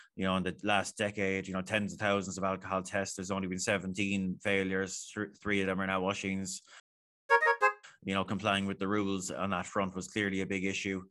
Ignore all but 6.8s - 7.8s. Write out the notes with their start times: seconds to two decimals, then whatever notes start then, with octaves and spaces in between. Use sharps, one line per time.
7.30 A#4 C#5
7.41 D#5
7.46 A#4 C#5
7.62 G#4 C5